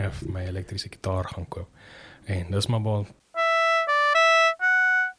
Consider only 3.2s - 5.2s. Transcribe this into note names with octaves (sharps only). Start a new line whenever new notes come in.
E5
D5
E5
F#5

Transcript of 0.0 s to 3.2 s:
En vir my elektriese gitaar gaan koop. En dis maar waar